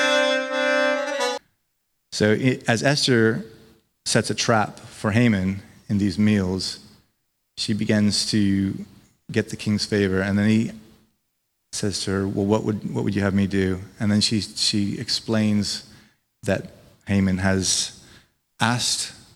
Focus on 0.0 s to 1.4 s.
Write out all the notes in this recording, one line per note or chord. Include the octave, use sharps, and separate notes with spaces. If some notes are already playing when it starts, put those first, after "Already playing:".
Already playing: C4 D4
C4 D4
C#4
D4
C#4
B3